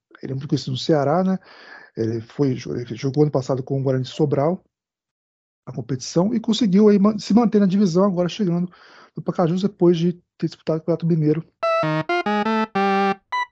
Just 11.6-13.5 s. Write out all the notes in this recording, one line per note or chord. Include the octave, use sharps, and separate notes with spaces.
E5
D#3
F4
G#3
A3
G3
B5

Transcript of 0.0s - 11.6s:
ele é muito conhecido no Ceará, né? Ele foi ele jogou ano passado com o Guarani Sobral a competição e conseguiu aí se manter na divisão, agora chegando no Pacajus depois de ter disputado o Campeonato Mineiro,